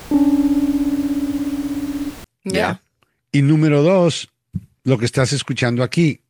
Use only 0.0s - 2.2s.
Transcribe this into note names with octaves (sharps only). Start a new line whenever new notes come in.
C#4 D4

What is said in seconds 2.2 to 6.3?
Ya. Y número dos, lo que estás escuchando aquí,